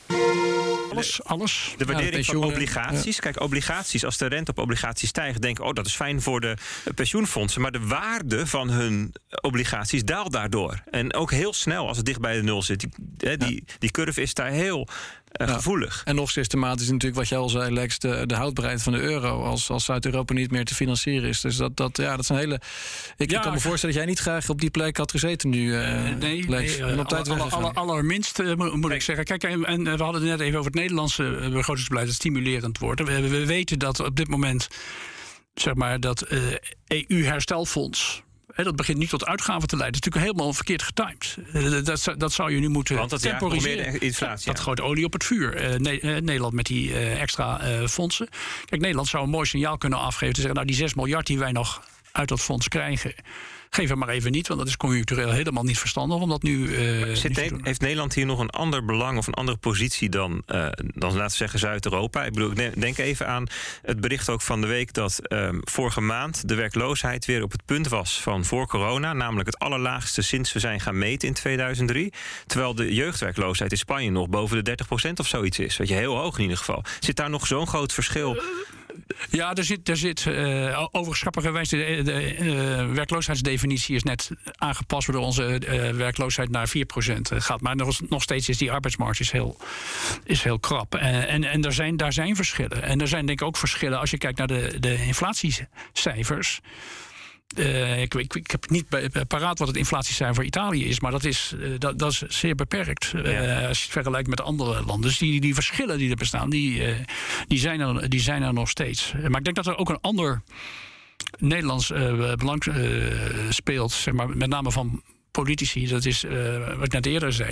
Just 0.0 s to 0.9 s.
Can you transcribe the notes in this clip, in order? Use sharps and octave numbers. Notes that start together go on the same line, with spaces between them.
F3 F4 A#4